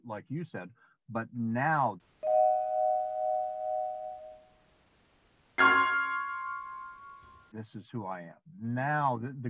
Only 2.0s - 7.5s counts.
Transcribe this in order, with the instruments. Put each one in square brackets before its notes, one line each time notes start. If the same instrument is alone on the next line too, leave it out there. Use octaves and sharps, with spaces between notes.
[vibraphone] D#5 F#5
[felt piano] C6 C#6 F6 G#6 C7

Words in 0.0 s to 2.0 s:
like you said but now